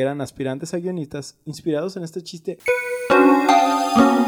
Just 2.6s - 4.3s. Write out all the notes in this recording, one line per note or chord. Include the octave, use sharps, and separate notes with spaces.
B4 C#7
C#4 D4 F#4 C5
F5 G5 A5 D#6
A#3 B3 C#4 F#4